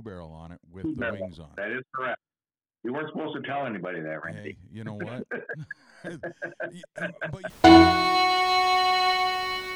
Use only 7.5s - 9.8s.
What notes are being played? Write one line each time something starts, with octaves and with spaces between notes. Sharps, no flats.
F2 E4 F#4 F#5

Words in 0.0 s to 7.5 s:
barrel on it with Two the barrel. wings on. That is correct. You weren't supposed to tell anybody that, Randy. Hey, you know what? But